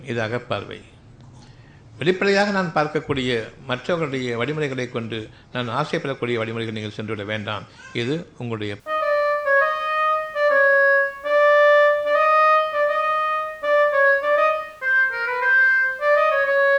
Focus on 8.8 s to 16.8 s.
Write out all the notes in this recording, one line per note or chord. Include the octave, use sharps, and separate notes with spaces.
D#5
D5
C#5
D#5
D5
C#5
D5
D5
D#5
D5
D#5
D5
C#5
D5
D#5
C5
A#4
B4
C5
D5
D#5
C#5
C#5